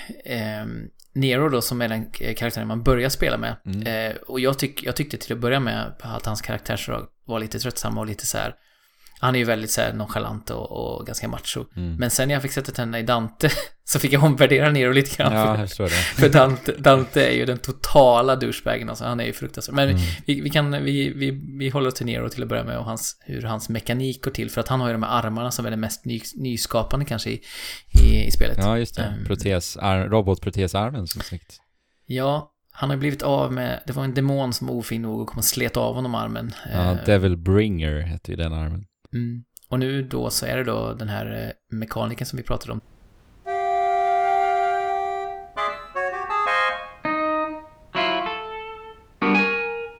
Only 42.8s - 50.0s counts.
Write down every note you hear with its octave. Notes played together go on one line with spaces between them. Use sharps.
G4 F5
G5
G#4 D5 E5 C6 D6 F#6
E6
F#4 C#5
F#4 G4
G#4 A5 E6
C5 D#5 F5 G#5 C#6
D#4
F#3 E4 F4
A4
G3 B3 D4 F#4 A#4
A#4 G#5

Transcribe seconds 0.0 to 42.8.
eh, Nero då, som är den eh, karaktären man börjar spela med. Mm. Eh, och jag, tyck, jag tyckte till att börja med att hans karaktärsdrag var lite tröttsamma och lite så här... Han är ju väldigt så här nonchalant och, och ganska macho. Mm. Men sen när jag fick sätta tänderna i Dante så fick jag omvärdera Nero lite grann. Ja, för, jag förstår det. för Dante, Dante är ju den totala douchebagen alltså. Han är ju fruktansvärd. Men Mm. vi, vi kan, vi, vi, vi håller oss till Nero till att börja med och hans, hur hans mekanik går till. För att han har ju de här armarna som är det mest ny, nyskapande kanske i, i, i spelet. Ja, just det. Ehm. Protes, ar, robotprotesarmen som sagt. Ja, han har blivit av med, det var en demon som var ofin nog och kom och slet av honom armen. Ja, Eh, Devil Bringer hette ju den armen. Mm. Och nu då så är det då den här eh, mekanikern som vi pratade om